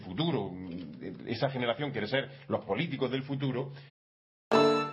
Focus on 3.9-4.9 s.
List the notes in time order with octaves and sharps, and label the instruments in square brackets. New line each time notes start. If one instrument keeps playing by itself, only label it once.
[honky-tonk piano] D3 A#3 [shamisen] G3 A3 B5 [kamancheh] A5 E6